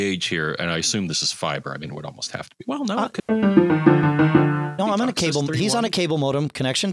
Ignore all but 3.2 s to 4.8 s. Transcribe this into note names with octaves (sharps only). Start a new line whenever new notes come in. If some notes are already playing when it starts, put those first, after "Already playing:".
A3
G3
F3
D#3
D3 F3
D3
D#3
D3 F3